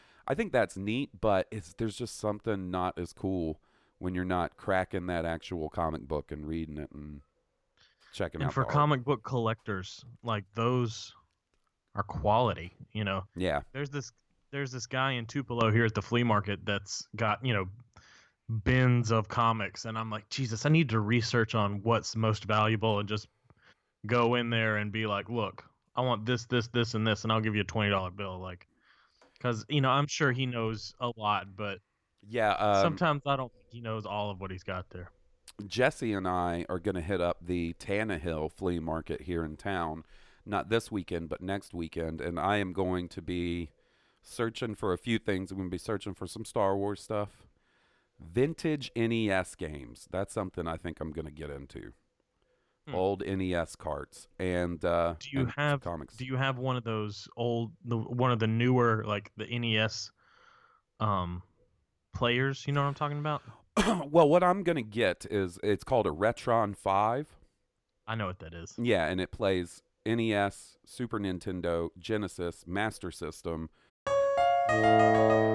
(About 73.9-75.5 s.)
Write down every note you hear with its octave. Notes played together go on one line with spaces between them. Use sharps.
C#5
F5
A2 D#5
F5
D#5
C#5
D#5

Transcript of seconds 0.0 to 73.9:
I think that's neat, but it's there's just something not as cool when you're not cracking that actual comic book and reading it and checking and out for the art. comic book collectors, like those are quality. You know, Yeah. there's this there's this guy in Tupelo here at the flea market that's got you know bins of comics, and I'm like, Jesus, I need to research on what's most valuable and just go in there and be like, look, I want this, this, this, and this, and I'll give you a twenty dollar bill, like, because you know I'm sure he knows a lot, but Yeah, um, sometimes I don't think he knows all of what he's got there. Jesse and I are going to hit up the Tannehill flea market here in town, not this weekend, but next weekend. And I am going to be searching for a few things. I'm going to be searching for some Star Wars stuff, vintage NES games. That's something I think I'm going to get into. Old NES carts and uh, Hmm. Do you and have comics. Do you have one of those old, the one of the newer, like the NES, um, players? You know what I'm talking about? well, what I'm going to get is it's called a Retron Five. I know what that is. Yeah, and it plays NES, Super Nintendo, Genesis, Master System,